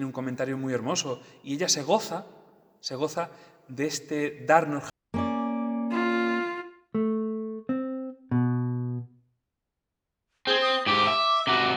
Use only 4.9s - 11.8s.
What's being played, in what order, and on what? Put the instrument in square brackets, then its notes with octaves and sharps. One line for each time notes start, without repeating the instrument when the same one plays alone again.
[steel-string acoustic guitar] A#3 C#4 D5
[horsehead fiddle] F4
[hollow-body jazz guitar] A3
C4
B2
[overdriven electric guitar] C4 [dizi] G#4
[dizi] D#6
[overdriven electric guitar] G#2 G4 [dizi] D6
[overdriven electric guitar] E5
C3 F#4